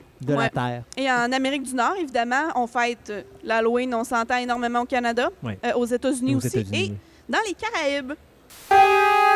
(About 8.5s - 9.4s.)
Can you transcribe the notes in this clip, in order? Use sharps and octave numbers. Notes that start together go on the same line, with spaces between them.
G4 G#4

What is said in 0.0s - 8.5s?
de la. Terre. Et en Amérique du Nord, évidemment, on fête euh, l'Halloween, on s'entend énormément au Canada, Ouais. euh, aux États-Unis aussi, et dans les Caraïbes.